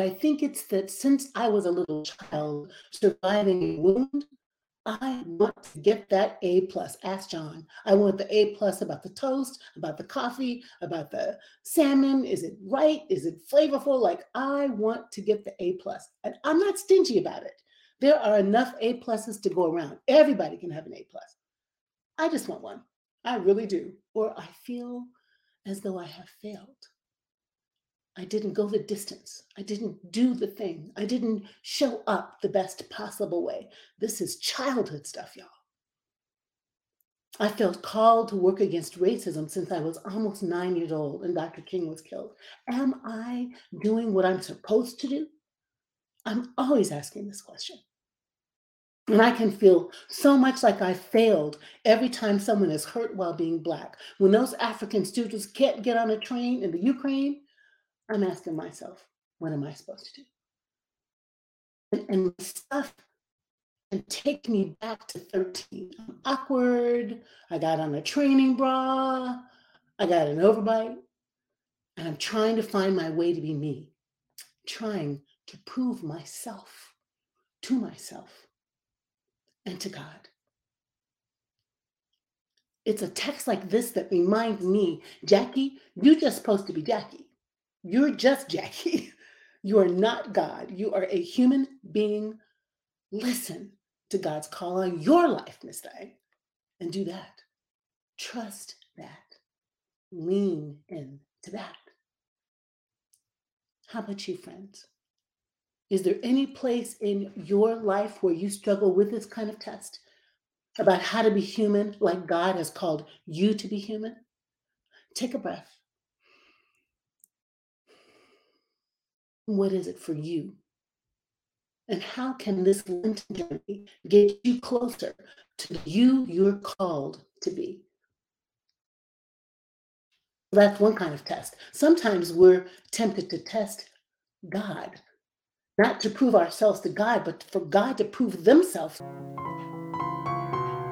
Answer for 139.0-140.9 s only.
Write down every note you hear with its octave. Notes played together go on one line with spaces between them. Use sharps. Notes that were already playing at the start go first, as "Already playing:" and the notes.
Already playing: C#3 F3 C#4
C#3
C6
E3 B5
E3
B5
C#2 C6
C#2 C#6
B2 C6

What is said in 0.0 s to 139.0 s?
I think it's that since I was a little child surviving a wound, I want to get that A plus. Ask John. I want the A plus about the toast, about the coffee, about the salmon. Is it right? Is it flavorful? Like I want to get the A plus, and I'm not stingy about it. There are enough A pluses to go around. Everybody can have an A plus. I just want one. I really do. Or I feel as though I have failed. I didn't go the distance. I didn't do the thing. I didn't show up the best possible way. This is childhood stuff, y'all. I felt called to work against racism since I was almost nine years old and Dr. King was killed. Am I doing what I'm supposed to do? I'm always asking this question. And I can feel so much like I failed every time someone is hurt while being Black. When those African students can't get on a train in the Ukraine, I'm asking myself, what am I supposed to do? And, and stuff and take me back to 13. I'm awkward. I got on a training bra. I got an overbite. And I'm trying to find my way to be me, trying to prove myself to myself and to God. It's a text like this that reminds me, Jacqui, you're just supposed to be Jacqui. You're just Jacqui. You are not God. You are a human being. Listen to God's call on your life, Miss Day, and do that. Trust that. Lean into that. How about you, friends? Is there any place in your life where you struggle with this kind of test about how to be human like God has called you to be human? Take a breath. What is it for you? And how can this Lenten journey get you closer to you you're called to be? That's one kind of test. Sometimes we're tempted to test God not to prove ourselves to God, but for God to prove themselves